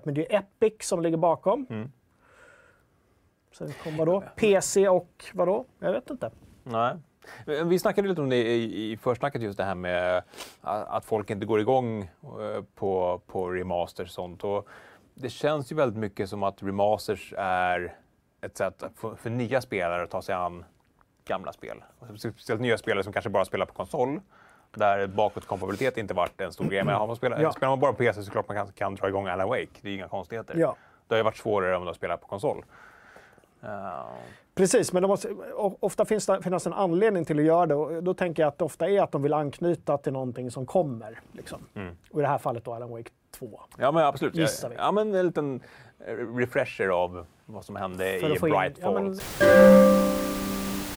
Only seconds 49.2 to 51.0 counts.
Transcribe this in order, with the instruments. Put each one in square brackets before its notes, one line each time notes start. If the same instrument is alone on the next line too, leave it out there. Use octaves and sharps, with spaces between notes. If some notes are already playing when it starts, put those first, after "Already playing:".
[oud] G3 C4 D4 [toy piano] F4 D5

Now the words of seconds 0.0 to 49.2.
Men det är Epic som ligger bakom. Mm. Sen kom vadå? PC och vadå? Jag vet inte. Nej. Men Vi snackade lite om det i, försnacket, just det här med att att folk inte går igång eh, på, på remasters och sånt. Och det känns ju väldigt mycket som att remasters är ett sätt för, för nya spelare att ta sig an gamla spel. Speciellt nya spelare som kanske bara spelar på konsol. Där bakåtkompatibilitet inte varit en stor grej. Men har man spelat, Ja. spelar man bara på PC så klart man kan, kan dra igång Alan Wake. Det är inga konstigheter. Ja. Det har ju varit svårare om du har spelat på konsol. Eh, Precis, men måste, ofta finns det finnas en anledning till att göra det. Och då tänker jag att det ofta är att de vill anknyta till någonting som kommer. Liksom. Mm. Och i det här fallet då Alan Wake 2. Ja, men absolut. Gissar vi. Ja, men en liten eh, refresher av vad som hände För i få in- Bright ja, men, Falls.